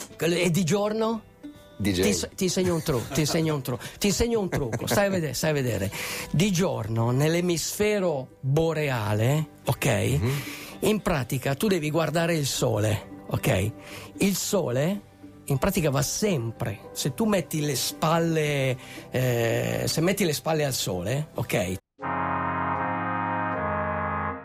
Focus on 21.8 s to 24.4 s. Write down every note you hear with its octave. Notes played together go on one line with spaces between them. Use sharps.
F#2 C#3 F3 C4 D#4
G#2 F3 C4 D#4
F2 D#3 G#3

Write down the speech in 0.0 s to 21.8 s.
E di giorno? Ti, ti insegno un trucco, ti insegno un trucco, ti insegno un trucco, stai a vedere, stai a vedere. Di giorno nell'emisfero boreale, ok? Mhm. In pratica tu devi guardare il sole, ok? Il sole in pratica va sempre. Se tu metti le spalle, eh, se metti le spalle al sole, ok?